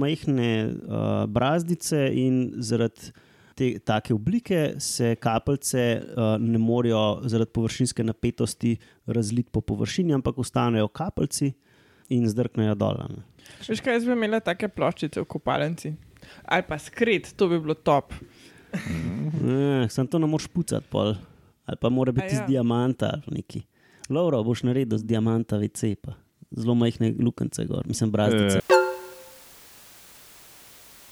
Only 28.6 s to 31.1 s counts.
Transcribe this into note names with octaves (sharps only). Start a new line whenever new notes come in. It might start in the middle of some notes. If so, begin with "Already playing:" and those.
F#4 C5 A5 F6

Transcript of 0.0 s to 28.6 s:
majhne uh, brazdice, in zaradi te take oblike se kapljice uh, ne morejo zaradi površinske napetosti razliti po površini, ampak ostanejo kapljici in zdrknejo dol. ne. Veš kaj, jaz bi imela take ploščice v kopalnici. Ali pa skrit, to bi bilo top. Eh, Sam to ne moreš pucati, pol. ali pa mora biti A iz ja. diamanta ali pa neki. Lauro, boš naredil z diamanta vecepa. Zelo majhne lukence gor, mislim, brazdice.